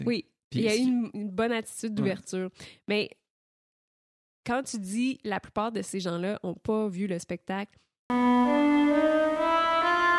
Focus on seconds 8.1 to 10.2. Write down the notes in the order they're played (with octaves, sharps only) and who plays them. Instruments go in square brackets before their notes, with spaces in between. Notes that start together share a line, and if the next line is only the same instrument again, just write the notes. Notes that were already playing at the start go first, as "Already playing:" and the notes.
Already playing: [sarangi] B3
D4
D#4
E4
F4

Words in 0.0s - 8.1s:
Oui. Puis il y a une, une bonne attitude d'ouverture. Mais quand tu dis la plupart de ces gens-là n'ont pas vu le spectacle,